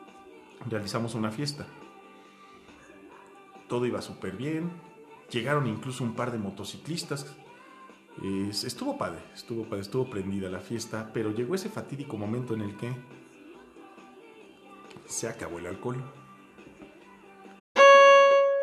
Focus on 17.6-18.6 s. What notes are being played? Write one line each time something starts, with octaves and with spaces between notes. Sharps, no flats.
C#5